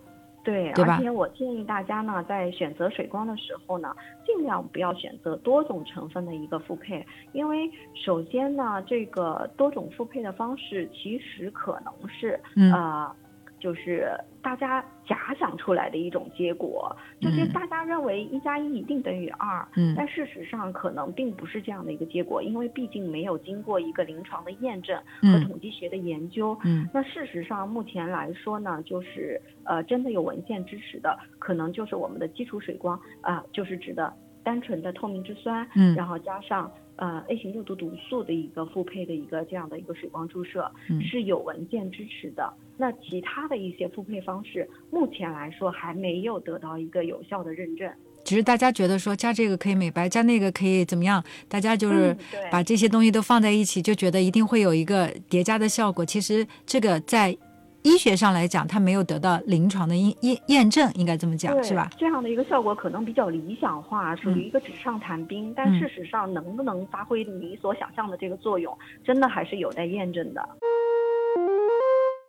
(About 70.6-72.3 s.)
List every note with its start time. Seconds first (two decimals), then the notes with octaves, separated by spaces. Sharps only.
70.62 A#4
71.36 F4
71.47 G4
71.58 G#4
71.68 A#4
71.80 C5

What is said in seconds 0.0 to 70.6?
对，而且我建议大家呢，在选择水光的时候呢，尽量不要选择多种成分的一个复配，因为首先呢，这个多种复配的方式其实可能是、嗯呃，就是大家假想出来的一种结果，就是嗯大家认为一加一一定等于二，嗯。但事实上可能并不是这样的一个结果，因为毕竟没有经过一个临床的验证和嗯。统计学的研究，嗯。那事实上，目前来说呢，就是呃，真的有文献支持的，可能就是我们的基础水光啊、就是指的单纯的透明质酸，嗯。然后加上呃 A 型六毒毒素的一个复配的一个这样的一个水光注射，嗯。是有文件支持的。那其他的一些复配方式，目前来说还没有得到一个有效的认证。只是大家觉得说加这个可以美白，加那个可以怎么样？大家就是把这些东西都放在一起，就觉得一定会有一个叠加的效果。其实这个在医学上来讲，它没有得到临床的验验验证，应该这么讲，是吧？这样的一个效果可能比较理想化，属于一个纸上谈兵，但嗯事实上能不能发挥你所想象的这个作用，真的还是有待验证的。